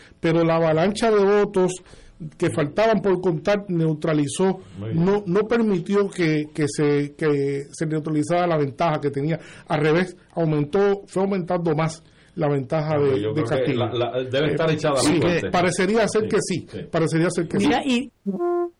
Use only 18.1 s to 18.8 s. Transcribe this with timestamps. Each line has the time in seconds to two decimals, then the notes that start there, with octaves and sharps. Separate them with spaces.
18.25 G3
18.32 F#3
18.38 F4